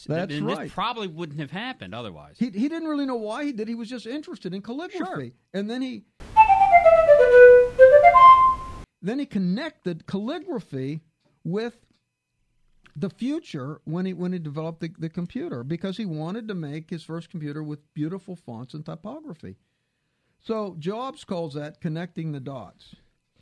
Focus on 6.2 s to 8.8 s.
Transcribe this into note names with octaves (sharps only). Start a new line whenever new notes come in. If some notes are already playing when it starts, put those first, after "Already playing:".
A5
G5
G5
F5
E5
E5
D5
B4
B4
C5
D5
F5
C6